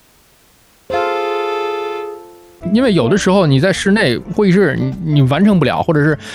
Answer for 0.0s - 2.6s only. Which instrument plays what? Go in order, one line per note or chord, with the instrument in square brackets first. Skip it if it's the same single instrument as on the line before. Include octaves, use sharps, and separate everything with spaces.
[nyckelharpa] F4 A4 [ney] G#4 [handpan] C5 F5